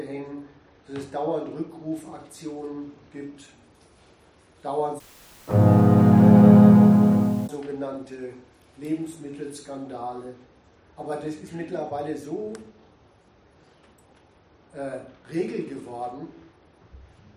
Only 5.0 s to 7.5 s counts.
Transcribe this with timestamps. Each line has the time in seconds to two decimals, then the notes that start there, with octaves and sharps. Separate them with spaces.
5.49 G#2 B2 F3 G#3